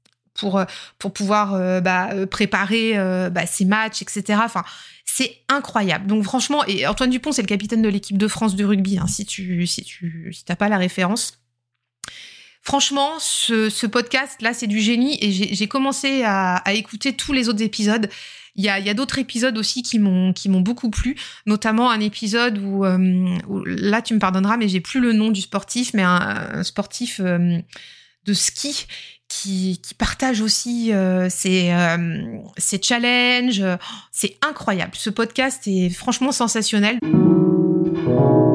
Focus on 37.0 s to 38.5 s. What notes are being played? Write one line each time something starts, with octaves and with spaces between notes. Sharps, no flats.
D#3
F#3
E3
B2
C#3
D#3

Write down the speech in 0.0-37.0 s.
pour euh, pour pouvoir euh, bah, préparer bah, ses matchs, etc. Enfin, c'est incroyable. Donc franchement, et Antoine Dupont, c'est le capitaine de l'équipe de France de rugby. Hein, si tu si tu si pas la référence. Franchement, ce, podcast-là, c'est du génie et j'ai commencé à, écouter tous les autres épisodes. Il y a, d'autres épisodes aussi qui m'ont beaucoup plu, notamment un épisode où, euh, là tu me pardonneras, mais j'ai plus le nom du sportif, mais un, sportif euh, de ski qui, partage aussi euh, ses, ses challenges. C'est incroyable. Ce podcast est franchement sensationnel.